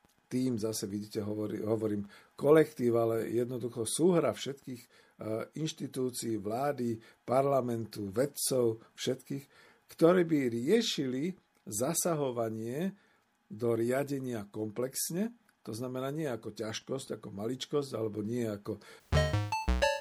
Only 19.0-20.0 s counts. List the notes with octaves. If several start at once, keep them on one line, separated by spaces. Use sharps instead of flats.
D#2 D3 D#5
G#2
A5
B1
C#5 D5 A5